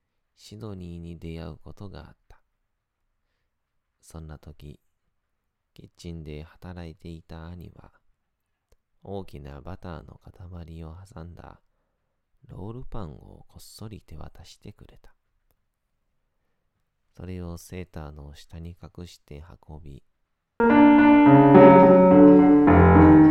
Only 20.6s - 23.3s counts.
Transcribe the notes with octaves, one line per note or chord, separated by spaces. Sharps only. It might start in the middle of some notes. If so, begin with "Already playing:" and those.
Already playing: A#3
D4
D4
C#3
F#3
F#3
D3
D3
F1
D#3